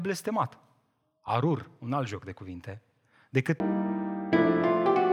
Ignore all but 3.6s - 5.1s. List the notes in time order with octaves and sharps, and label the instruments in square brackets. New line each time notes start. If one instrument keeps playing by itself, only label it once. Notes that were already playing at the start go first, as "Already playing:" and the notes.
Already playing: [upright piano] G3 A#3 D#4 [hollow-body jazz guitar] E4
[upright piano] F3 A3 D4 [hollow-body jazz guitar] E4
[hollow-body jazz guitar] F4
G4
F#4